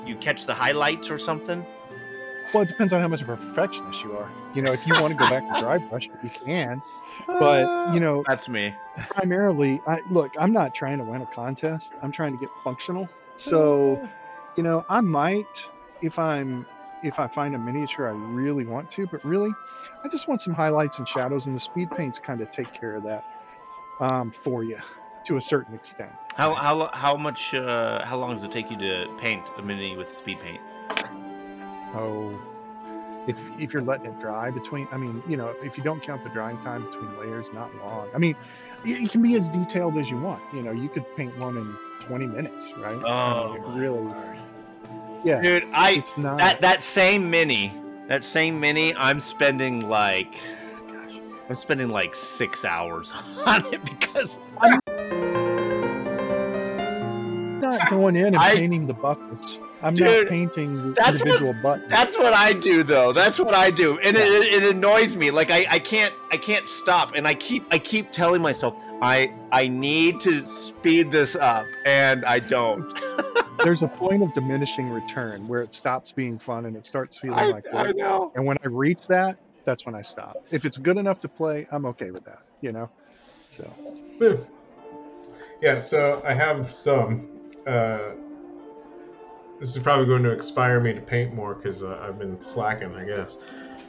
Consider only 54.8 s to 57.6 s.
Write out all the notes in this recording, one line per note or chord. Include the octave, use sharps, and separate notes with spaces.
G#3 D5
D#5
F3 C5
A#4
A#2 C5
A#4
G#3 C5
C5
C3 A#4
G3 D5
C5
G3 D5
G3 D#5
G#3 F5
A#2
F3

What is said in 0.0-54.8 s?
you catch the highlights or something? Well, it depends on how much of a perfectionist you are. You know, if you want to go back to dry brush, you can. But you know, That's me. primarily, I look. I'm not trying to win a contest. I'm trying to get functional. So, you know, I might if I'm if I find a miniature I really want to, but really, I just want some highlights and shadows, and the speed paints kind of take care of that um, for you to a certain extent. How how lo- how much uh, how long does it take you to paint a mini with speed paint? Oh, if if you're letting it dry between, I mean, you know, if you don't count the drying time between layers, not long. I mean, it, it can be as detailed as you want. You know, you could paint one in 20 minutes, right? I mean, oh really, Lord. yeah. dude, I not. that that same mini, that same mini, I'm spending like, gosh, I'm spending like six hours on it because I'm